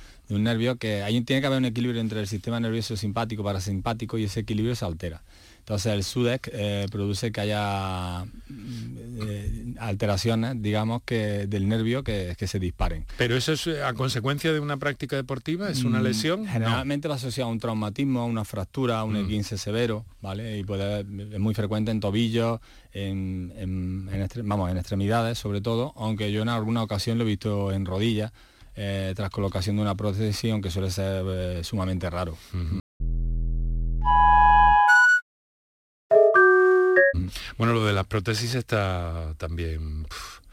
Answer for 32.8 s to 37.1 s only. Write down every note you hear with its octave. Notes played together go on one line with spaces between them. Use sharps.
E1
G#5 B5
F#6
G#4 A4 D#5 E5
F#4 D6 G6
C#5 G#6 A#6